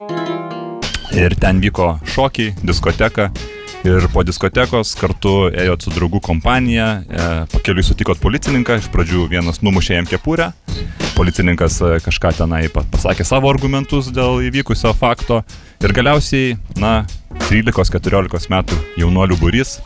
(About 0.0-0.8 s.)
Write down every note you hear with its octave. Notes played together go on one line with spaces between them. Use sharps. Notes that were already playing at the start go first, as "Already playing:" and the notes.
Already playing: G#3
E3 F4
E4
G3 F4
A#3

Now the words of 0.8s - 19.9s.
Ir ten vyko šokiai, diskoteka. Ir po diskotekos kartu ėjot su draugų kompanija, e, pakeliui sutikot policininką, iš pradžių vienas numušė jam kepurę, policininkas e, kažką tenai pa- pasakė savo argumentus dėl įvykusio fakto. Ir galiausiai, na, 13-14 metų jaunuolių būrys